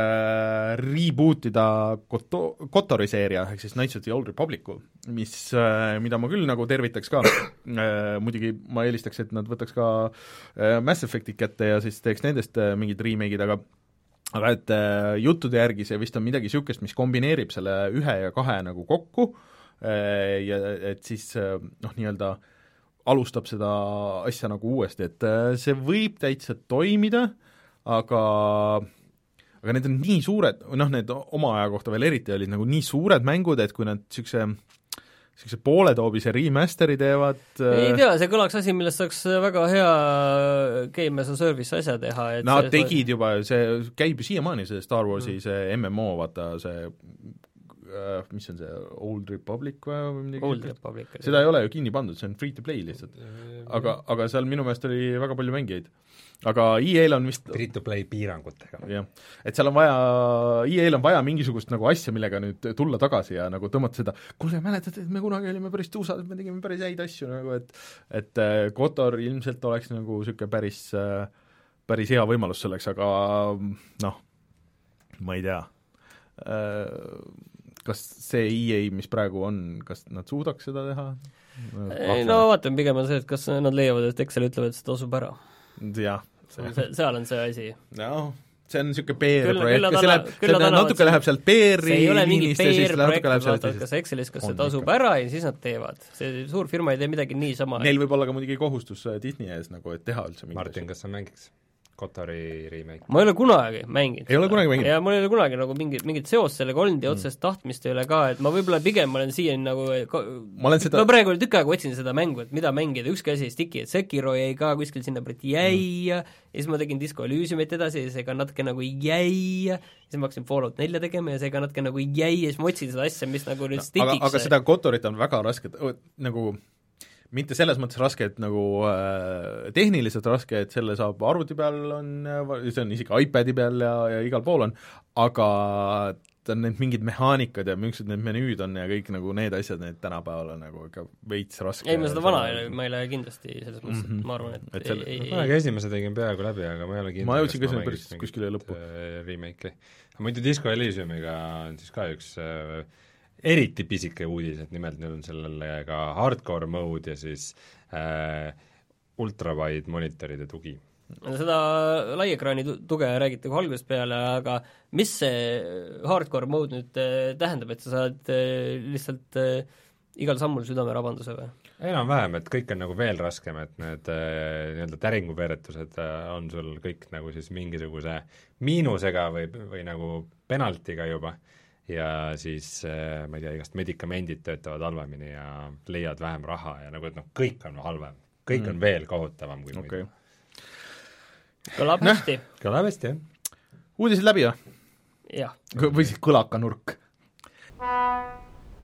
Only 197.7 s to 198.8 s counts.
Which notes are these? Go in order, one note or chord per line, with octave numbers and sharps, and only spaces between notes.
B3